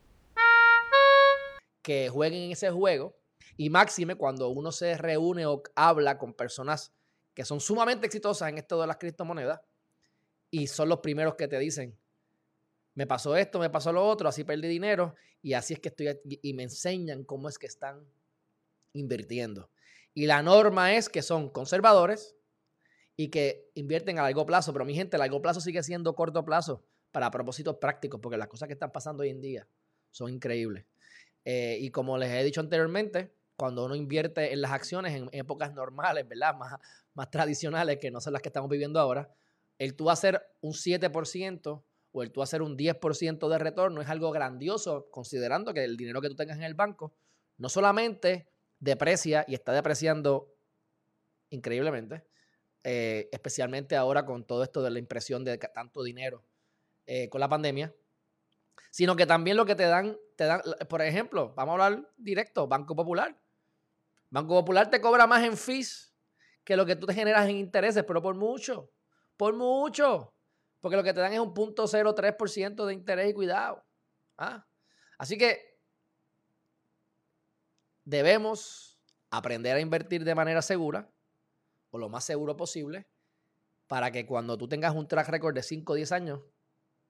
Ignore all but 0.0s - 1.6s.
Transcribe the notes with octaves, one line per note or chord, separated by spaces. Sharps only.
A#4
C#5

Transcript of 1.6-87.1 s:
que jueguen en ese juego y máxime cuando uno se reúne o habla con personas que son sumamente exitosas en esto de las criptomonedas y son los primeros que te dicen, me pasó esto, me pasó lo otro, así perdí dinero y así es que estoy y me enseñan cómo es que están invirtiendo. Y la norma es que son conservadores y que invierten a largo plazo. Pero mi gente, largo plazo sigue siendo corto plazo para propósitos prácticos, porque las cosas que están pasando hoy en día son increíbles. Eh, y como les he dicho anteriormente, cuando uno invierte en las acciones en épocas normales, ¿verdad? Más, más tradicionales que no son las que estamos viviendo ahora, el tú hacer un 7% o el tú hacer un 10% de retorno es algo grandioso, considerando que el dinero que tú tengas en el banco no solamente deprecia y está depreciando increíblemente, eh, especialmente ahora con todo esto de la impresión de tanto dinero eh, con la pandemia, sino que también lo que te dan, te dan, por ejemplo, vamos a hablar directo, Banco Popular. Banco Popular te cobra más en fees que lo que tú te generas en intereses, pero por mucho, por mucho, porque lo que te dan es un punto 0,3% de interés y cuidado. ¿ah? Así que debemos aprender a invertir de manera segura o lo más seguro posible para que cuando tú tengas un track record de 5 o 10 años